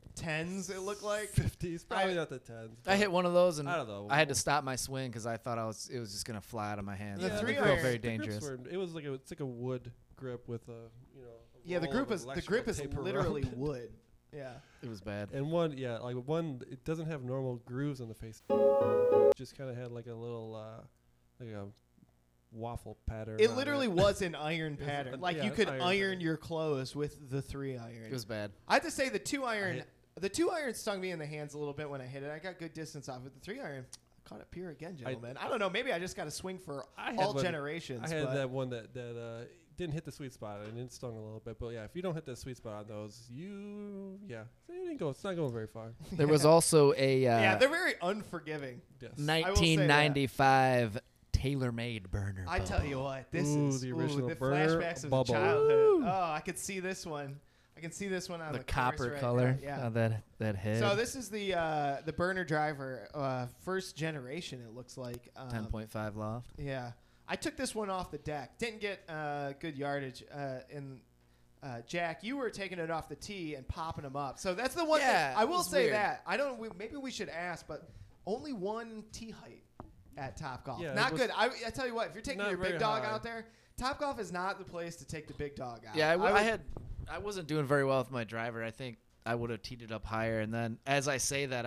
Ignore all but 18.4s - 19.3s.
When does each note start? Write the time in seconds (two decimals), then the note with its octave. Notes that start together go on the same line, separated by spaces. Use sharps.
18.50 G#4 C#5
18.81 B4 D#5
19.12 G#4 C#5